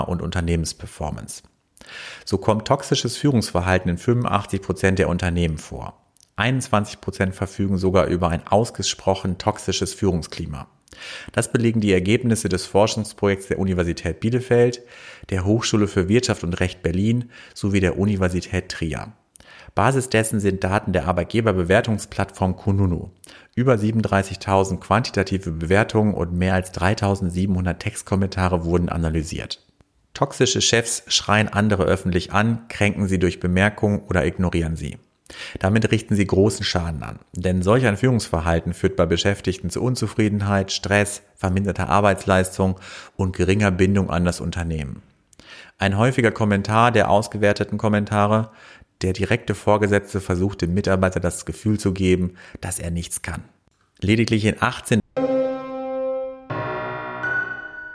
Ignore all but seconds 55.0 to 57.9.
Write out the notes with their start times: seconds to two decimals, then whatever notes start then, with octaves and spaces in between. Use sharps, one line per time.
55.17 C4
56.50 B1
57.23 F#6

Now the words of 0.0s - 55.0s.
und Unternehmensperformance. So kommt toxisches Führungsverhalten in 85 Prozent der Unternehmen vor. 21 Prozent verfügen sogar über ein ausgesprochen toxisches Führungsklima. Das belegen die Ergebnisse des Forschungsprojekts der Universität Bielefeld, der Hochschule für Wirtschaft und Recht Berlin sowie der Universität Trier. Basis dessen sind Daten der Arbeitgeberbewertungsplattform Kununu. Über 37.000 quantitative Bewertungen und mehr als 3.700 Textkommentare wurden analysiert. Toxische Chefs schreien andere öffentlich an, kränken sie durch Bemerkungen oder ignorieren sie. Damit richten sie großen Schaden an. Denn solch ein Führungsverhalten führt bei Beschäftigten zu Unzufriedenheit, Stress, verminderter Arbeitsleistung und geringer Bindung an das Unternehmen. Ein häufiger Kommentar der ausgewerteten Kommentare, der direkte Vorgesetzte versucht dem Mitarbeiter das Gefühl zu geben, dass er nichts kann. Lediglich in 18